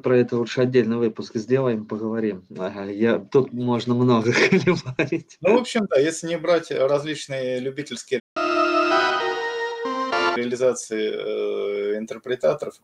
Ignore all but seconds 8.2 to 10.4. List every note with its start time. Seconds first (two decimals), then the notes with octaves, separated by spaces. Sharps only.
8.36 D#4 F4 E5
8.91 F#4 G5 B5 D#6
9.20 A#4
9.85 C4
10.12 F4 A4 D5 F5 B5 C#6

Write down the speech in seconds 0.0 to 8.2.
про это лучше отдельный выпуск сделаем, поговорим. Ага, я, тут можно много говорить. Ну, в общем, да, если не брать различные любительские